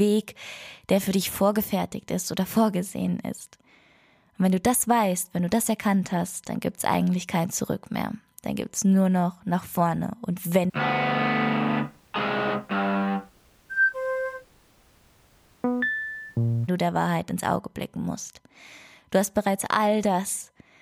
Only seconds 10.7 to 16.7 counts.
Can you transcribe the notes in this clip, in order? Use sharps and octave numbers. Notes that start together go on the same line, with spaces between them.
D2 B3
C2 G#3
G2
G6
C5
B3
A6
A#2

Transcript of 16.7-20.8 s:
du der Wahrheit ins Auge blicken musst. Du hast bereits all das,